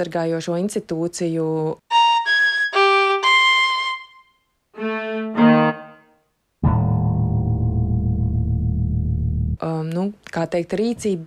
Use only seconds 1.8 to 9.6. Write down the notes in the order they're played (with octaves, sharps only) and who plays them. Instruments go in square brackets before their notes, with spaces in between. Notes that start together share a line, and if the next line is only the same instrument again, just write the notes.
[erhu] A#5
G#6
G4
C6
[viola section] A3
[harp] D#2 A#3 C5 [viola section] D#3
[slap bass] D#1 A2 D#3 G3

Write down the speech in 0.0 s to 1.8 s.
sargājošo institūciju